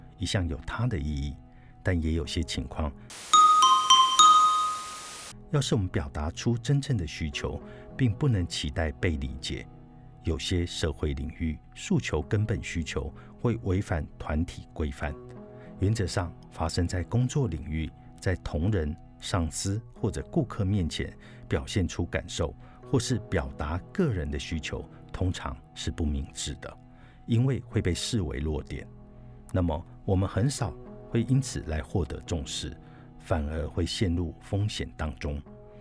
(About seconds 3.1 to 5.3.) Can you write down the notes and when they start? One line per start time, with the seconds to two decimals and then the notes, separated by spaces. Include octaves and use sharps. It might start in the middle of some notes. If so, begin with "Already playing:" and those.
3.33 D#6
3.62 C6
3.90 C6
4.19 D#6